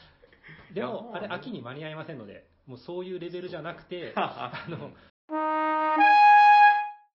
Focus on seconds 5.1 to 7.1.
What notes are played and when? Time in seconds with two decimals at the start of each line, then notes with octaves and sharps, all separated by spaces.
5.32 D#4
5.98 G#5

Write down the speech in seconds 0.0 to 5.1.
でも、あれ、秋に間に合いませんので、もうそういうレベルじゃなくて、 あの、